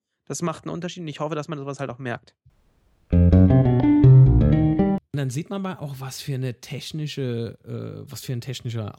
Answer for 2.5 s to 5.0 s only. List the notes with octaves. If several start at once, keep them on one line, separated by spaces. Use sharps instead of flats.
F2
F#2
C3
B2
D4
C3
A#1
D2
D#3
G3